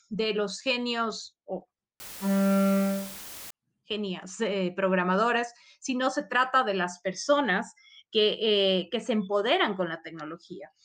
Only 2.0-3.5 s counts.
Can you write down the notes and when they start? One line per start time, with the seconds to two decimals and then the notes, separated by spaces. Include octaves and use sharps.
2.22 G3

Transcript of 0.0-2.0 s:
los genios o